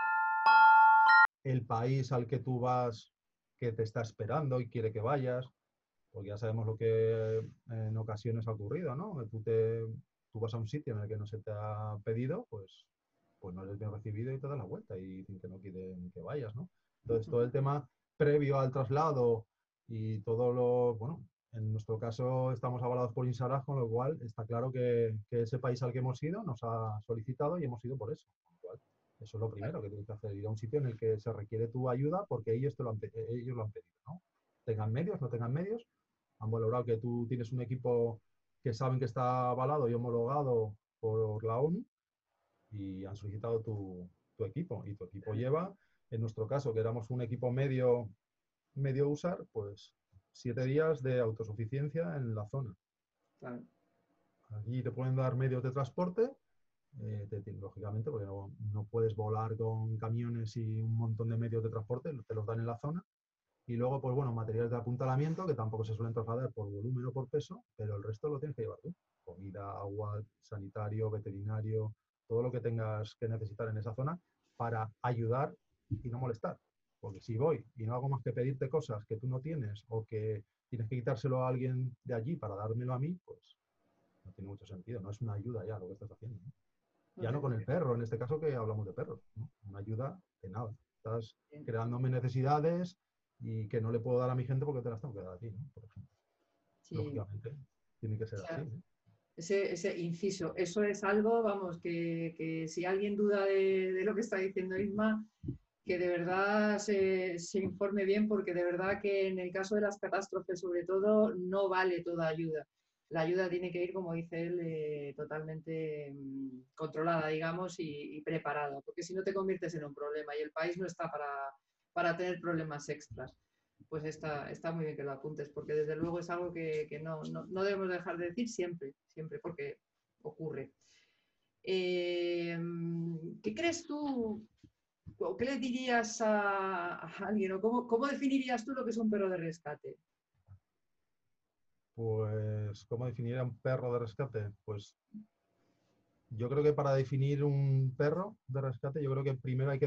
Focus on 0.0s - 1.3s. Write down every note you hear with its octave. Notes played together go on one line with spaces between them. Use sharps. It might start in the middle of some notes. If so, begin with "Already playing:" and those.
Already playing: A5 C6 F6 A6
A5 C#6 F6
C6 F6 A#6